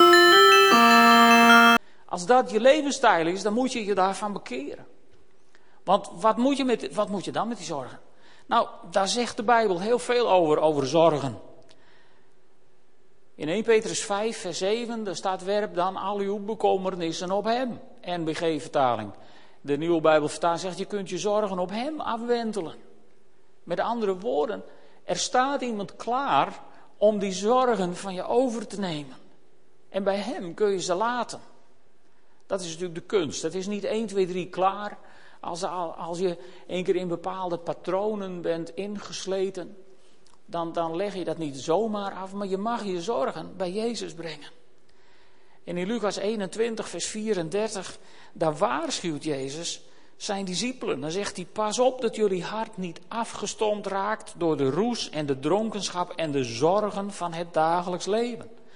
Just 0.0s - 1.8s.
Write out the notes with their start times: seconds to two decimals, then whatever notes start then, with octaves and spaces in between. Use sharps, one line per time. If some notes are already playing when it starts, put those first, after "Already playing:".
Already playing: F4 E6
0.13 A6
0.32 G4 G7
0.52 E7
0.71 A#3 D6
0.91 A6
1.11 G7
1.31 E7
1.49 F6